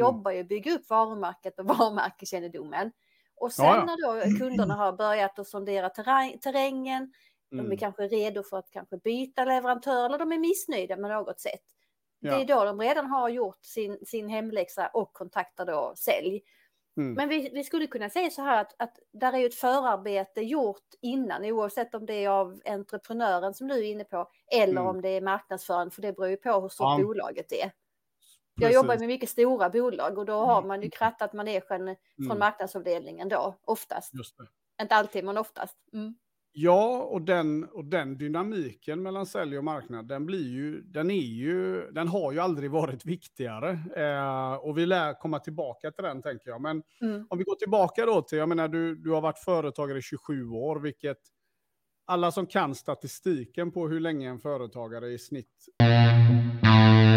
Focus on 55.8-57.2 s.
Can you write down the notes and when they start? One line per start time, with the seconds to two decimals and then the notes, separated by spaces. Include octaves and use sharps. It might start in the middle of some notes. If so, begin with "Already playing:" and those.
Already playing: A#2
56.64 A2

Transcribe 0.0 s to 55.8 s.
jobbar ju att bygga upp varumärket och varumärkeskännedomen. Och sen ja, när då kunderna har börjat att sondera terräng, terrängen, mm. de är mm. kanske redo för att kanske byta leverantör eller de är missnöjda med något sätt. Ja. Det är då de redan har gjort sin, sin hemläxa och kontaktar då sälj. Mm. Men vi, vi, skulle kunna säga så här att, att där är ett förarbete gjort innan, oavsett om det är av entreprenören som du är inne på, eller mm. om det är marknadsföraren, för det beror ju på hur stort ja. bolaget är. Jag Precis. jobbar med mycket stora bolag och då har man ju krattat manegen mm. från marknadsavdelningen då, oftast. Inte alltid, men oftast. Mm. Ja, och den, och den dynamiken mellan sälj och marknad, den, blir ju, den, är ju, den har ju aldrig varit viktigare. Eh, och vi lär komma tillbaka till den, tänker jag. Men mm. om vi går tillbaka då till, jag menar, du, du har varit företagare i 27 år, vilket alla som kan statistiken på hur länge en företagare i snitt